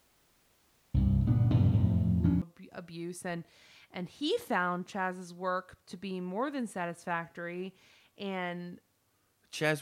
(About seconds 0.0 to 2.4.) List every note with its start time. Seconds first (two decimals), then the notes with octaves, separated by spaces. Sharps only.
0.94 C2 G2
1.26 G1 A#2 B3 D4
1.54 F#2 C3 F3 G3
1.73 F2 A2
2.23 D2 F3 C#4 D4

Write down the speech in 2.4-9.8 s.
ab- abuse and and he found Chas's work to be more than satisfactory and Chas